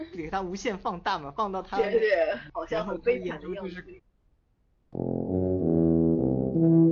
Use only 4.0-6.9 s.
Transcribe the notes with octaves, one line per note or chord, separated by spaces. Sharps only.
F1
F#2
E2
C2
E3